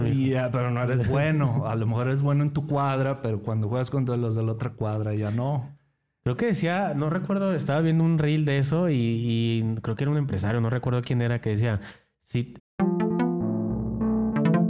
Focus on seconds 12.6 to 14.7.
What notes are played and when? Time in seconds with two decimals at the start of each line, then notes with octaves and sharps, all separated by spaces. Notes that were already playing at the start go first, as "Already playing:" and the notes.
12.80 F3 G3
13.00 A3
13.10 F3
13.19 B3
13.41 A2
13.70 B1
14.01 A3
14.32 D3 A3
14.45 E3
14.54 F3